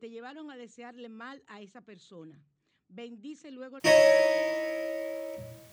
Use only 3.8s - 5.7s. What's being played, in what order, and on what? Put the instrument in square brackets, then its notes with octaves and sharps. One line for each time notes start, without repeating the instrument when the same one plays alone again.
[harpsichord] D#4 E4 C#5 D#5